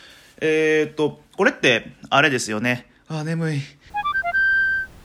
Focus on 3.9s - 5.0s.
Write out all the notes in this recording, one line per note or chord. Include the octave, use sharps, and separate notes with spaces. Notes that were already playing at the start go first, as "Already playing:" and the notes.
G#5
D6
G6
F5
G6